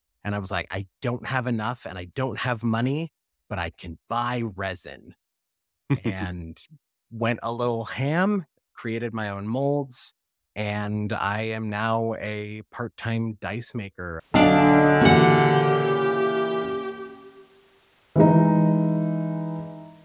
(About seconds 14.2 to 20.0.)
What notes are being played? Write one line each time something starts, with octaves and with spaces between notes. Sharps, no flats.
B1 D3 D4 F5 A5
A#2 C#3 E3 F#4 G4 F#5
E3 G#3 D#4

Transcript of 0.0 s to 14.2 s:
and I was like, I don't have enough, and I don't have money, but I can buy resin and went a little ham, created my own molds, and I am now a part-time dice maker.